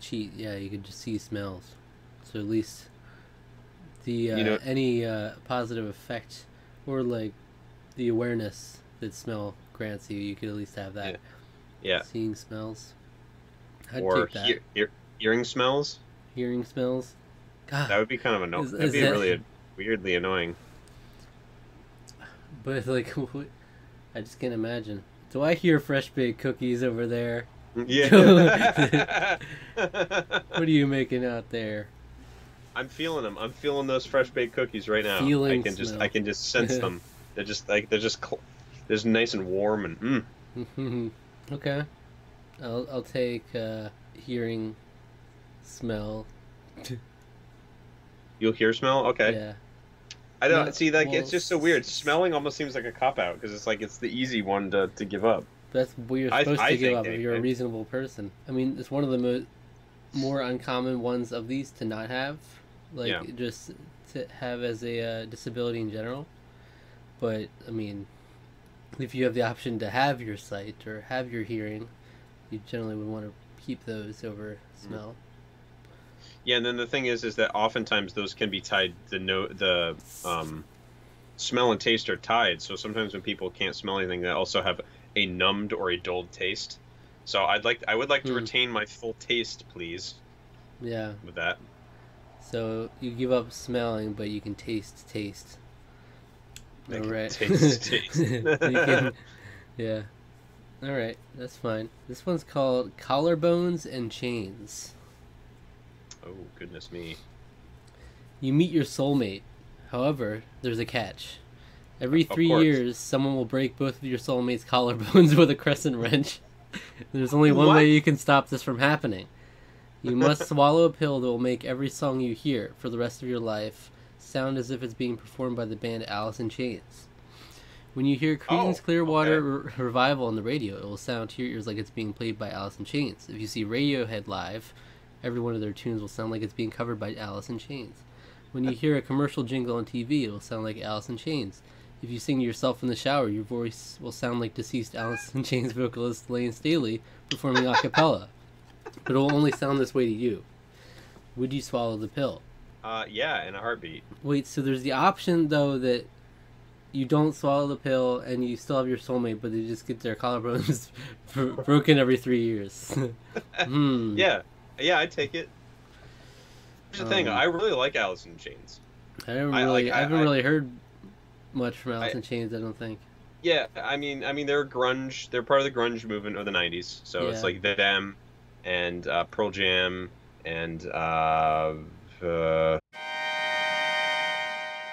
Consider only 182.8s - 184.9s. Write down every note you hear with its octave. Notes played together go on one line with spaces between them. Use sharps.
D#5 F#5 G5 A#5 C6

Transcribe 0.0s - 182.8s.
cheat. Yeah, you can just see smells. So at least the uh, You know- any uh, positive effect or like the awareness that smell grants you, you could at least have that. Yeah. Seeing smells. I'd or take that. hear, hear, hearing smells. Hearing smells. God. That would be kind of annoying. That'd is be that- really weirdly annoying. But like, what- I just can't imagine. Do I hear fresh baked cookies over there? Yeah. What are you making out there? I'm feeling them. I'm feeling those fresh baked cookies right now. Feeling I can just. I can just sense them. They're just like they're just cl- they're just nice and warm and mm. okay. I'll I'll take uh, hearing, smell. You'll hear smell. Okay. Yeah. I don't No, see like well, it's just so weird. Smelling almost seems like a cop out because it's like it's the easy one to, to give up. That's what you're I- supposed I to give up if you're a reasonable person. I mean, it's one of the mo- more uncommon ones of these to not have, like Yeah. just to have as a uh, disability in general. But I mean, if you have the option to have your sight or have your hearing, you generally would want to keep those over Mm. Yeah, and then the thing is, is that oftentimes those can be tied. The no, the um, smell and taste are tied. So sometimes when people can't smell anything, they also have a numbed or a dulled taste. So I'd like, I would like to Hmm. retain my full taste, please, Yeah. with that. So you give up smelling, but you can taste taste. I can Alright. taste taste. You can- yeah. All right, that's fine. This one's called Collarbones and Chains. Oh goodness me! You meet your soulmate. However, there's a catch. Every three years, someone will break both of your soulmate's collarbones with a crescent wrench. There's only one What? way you can stop this from happening. You must swallow a pill that will make every song you hear for the rest of your life sound as if it's being performed by the band Alice in Chains. When you hear Creedence Oh, Clearwater okay. Re- Revival on the radio, it will sound to your ears like it's being played by Alice in Chains. If you see Radiohead live, every one of their tunes will sound like it's being covered by Alice in Chains. When you hear a commercial jingle on TV, it will sound like Alice in Chains. If you sing to yourself in the shower, your voice will sound like deceased Alice in Chains vocalist Layne Staley performing a cappella. But it will only sound this way to you. Would you swallow the pill? Uh, yeah, in a heartbeat. Wait, so there's the option though that you don't swallow the pill and you still have your soulmate, but they just get their collarbones broken every three years. hmm. Yeah, yeah, I'd take it. Here's the thing: Um, I really like Alice in Chains. I haven't I- really, like, I, I- haven't I- really heard much from Alice I- in Chains. I don't think. Yeah, I mean, I mean, they're grunge. They're part of the grunge movement of the '90s. So it's like them, and uh, Pearl Jam, and uh, uh,